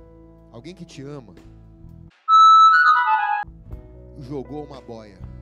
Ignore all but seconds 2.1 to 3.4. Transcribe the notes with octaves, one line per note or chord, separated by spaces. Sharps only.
E6
F#6
D#6
B5
A5
G#5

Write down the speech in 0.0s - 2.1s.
alguém que te ama,